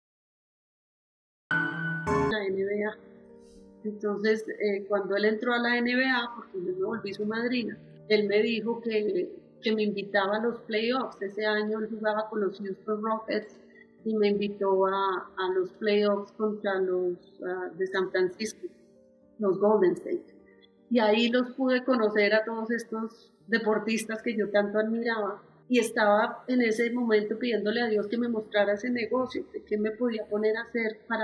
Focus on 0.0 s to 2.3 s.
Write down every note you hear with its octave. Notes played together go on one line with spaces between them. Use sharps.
D3 E3 F#6
E2 C#3 G#3 A5 C#6